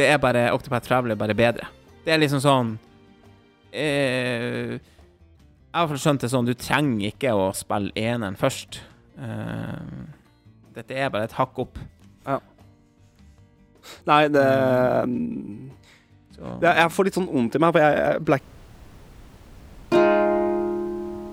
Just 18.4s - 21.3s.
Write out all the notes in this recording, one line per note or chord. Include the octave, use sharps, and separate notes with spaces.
G#3 D#4 F4